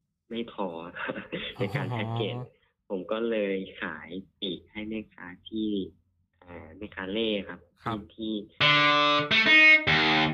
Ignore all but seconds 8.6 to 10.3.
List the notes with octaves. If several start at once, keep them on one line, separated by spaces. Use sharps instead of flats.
D3
A3
D#4
D#2